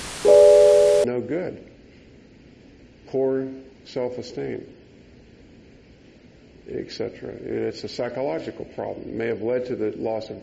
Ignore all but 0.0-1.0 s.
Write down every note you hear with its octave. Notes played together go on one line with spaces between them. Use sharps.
G#4 B4 D5